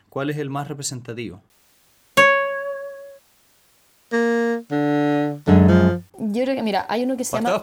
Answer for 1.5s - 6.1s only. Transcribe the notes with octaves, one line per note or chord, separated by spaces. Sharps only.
C#5
A#3
D3
F#2 D3 G#3
F3